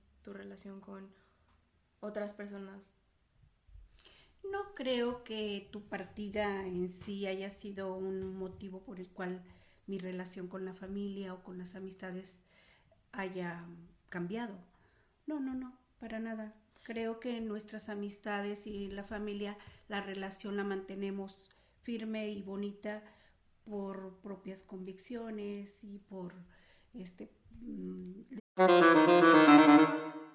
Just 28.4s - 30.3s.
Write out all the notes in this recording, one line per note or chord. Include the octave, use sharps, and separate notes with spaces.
F#3
F3
E3
D#3
F3
E3
D#3
D3
D#3
D3
D#3